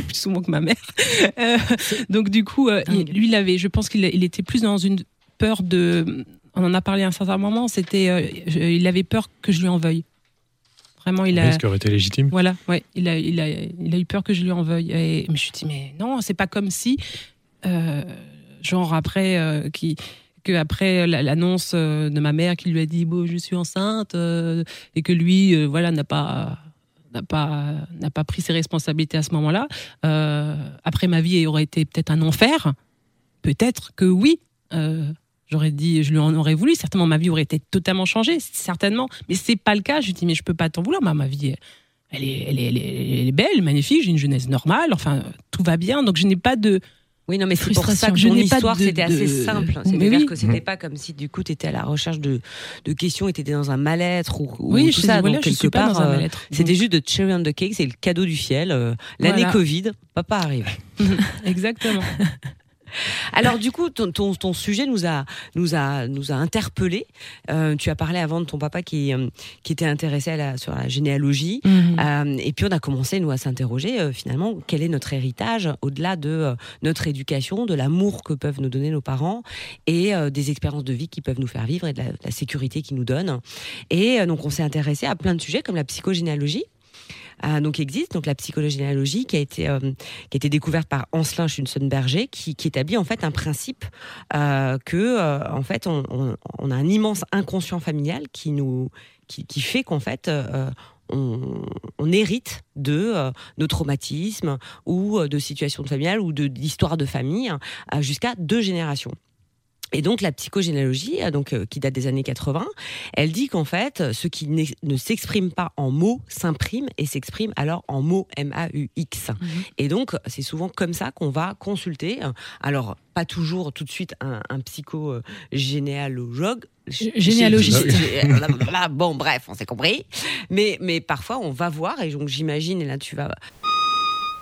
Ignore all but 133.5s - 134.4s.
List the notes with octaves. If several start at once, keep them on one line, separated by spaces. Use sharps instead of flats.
D#6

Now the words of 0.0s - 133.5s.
plus souvent que ma mère. Euh, donc, du coup, euh, lui, il avait, je pense qu'il il était plus dans une peur de. On en a parlé à un certain moment, c'était. il avait peur que je lui en veuille. Vraiment, il a. Ce qui aurait été légitime. Voilà, ouais, il a, il a, il a eu peur que je lui en veuille. Et je me suis dit, mais non, c'est pas comme si, euh, genre après, euh, qui, que après la- l'annonce euh, de ma mère qui lui a dit, bon, je suis enceinte, euh, et que lui, euh, voilà, n'a pas, n'a pas, n'a pas pris ses responsabilités à ce moment-là. Euh, après ma vie aurait été peut-être un enfer. Peut-être que oui. J'aurais dit, je lui en aurais voulu. Certainement, ma vie aurait été totalement changée, certainement. Mais c'est pas le cas. Je lui dis, mais je peux pas t'en vouloir. Ma, ma vie, elle est, elle est, elle est, elle est belle, magnifique. J'ai une jeunesse normale. Enfin, tout va bien. Donc, je n'ai pas de. Oui, non, mais c'est pour ça que pas histoire, de- c'était assez de- simple. Mais C'est-à-dire oui. que c'était pas comme si, du coup, tu étais à la recherche de, de questions et tu étais dans un mal-être ou, ou oui, tout je, ça. voilà, Donc, je quelque suis pas part, dans un euh, mal-être. c'était juste de cherry on the cake, c'est le cadeau du ciel. euh, L'année Voilà. Covid, papa arrive. Exactement. Alors du coup, ton, ton, ton sujet nous a nous a nous a interpellé. tu as parlé avant de ton papa qui euh, qui était intéressé à la, sur la généalogie. Mhm. Euh, et puis on a commencé nous à s'interroger euh, finalement quel est notre héritage au-delà de euh, notre éducation, de l'amour que peuvent nous donner nos parents et euh, des expériences de vie qui peuvent nous faire vivre et de la, de la sécurité qu'ils nous donnent. Et euh, donc on s'est intéressé à plein de sujets comme la psychogénéalogie. Euh, donc existe donc la psychogénéalogie qui a été euh, qui a été découverte par Ancelin Schunzenberger qui, qui établit en fait un principe euh, que euh, en fait on, a un immense inconscient familial qui nous qui, fait qu'en fait euh, on, hérite de nos traumatismes ou de situations familiales ou de d'histoires de famille euh, jusqu'à deux générations. Et donc la psychogénéalogie, euh, donc euh, qui date des années 80, elle dit qu'en fait, ce qui ne s'exprime pas en mots s'imprime et s'exprime alors en mots M-A-U-X. Mhm. Et donc c'est souvent comme ça qu'on va consulter. Alors pas toujours tout de suite un, un psychogénéalogue. Généalogiste. Bon, bref, on s'est compris. Mais, mais parfois, on va voir, et donc j'imagine, et là tu vas